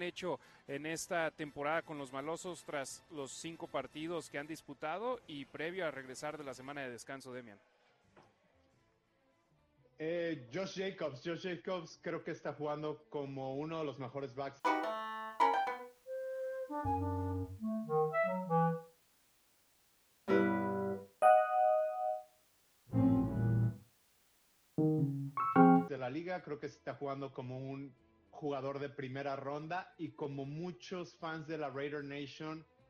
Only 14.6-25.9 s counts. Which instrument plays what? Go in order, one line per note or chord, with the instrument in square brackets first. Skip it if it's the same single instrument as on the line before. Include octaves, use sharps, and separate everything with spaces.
[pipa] D#4 F#4 G4 B4
A3
C#4 A#4 B5
G5
B3
[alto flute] C5
D4
[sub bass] F#2 [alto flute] G#5
[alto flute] D4
[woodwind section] A3
D#3
E5
F#3
E3
[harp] G2 B2 E4 B4
[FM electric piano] D#5 F#5
[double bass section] A1 F#2 A#2 F3 C4 C#4
E2 A#2 E3 G3
[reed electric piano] D#3
C#3
C#6 E6
F3 C4 G#4 G5 C#6 F6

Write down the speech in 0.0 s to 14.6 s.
hecho en esta temporada con los malosos tras los cinco partidos que han disputado y previo a regresar de la semana de descanso, Demian? Eh, Josh Jacobs, Josh Jacobs creo que está jugando como uno de los mejores backs